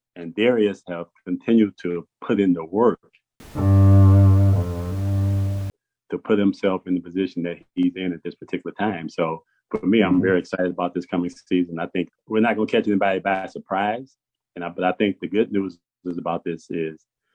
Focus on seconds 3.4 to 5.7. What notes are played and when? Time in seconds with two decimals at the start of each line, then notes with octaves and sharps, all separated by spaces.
3.55 G2
4.57 F2
4.91 G2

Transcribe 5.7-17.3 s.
to put himself in the position that he's in at this particular time. So for me, I'm mm-hmm. very excited about this coming season. I think we're not going to catch anybody by surprise. And I, but I think the good news is about this is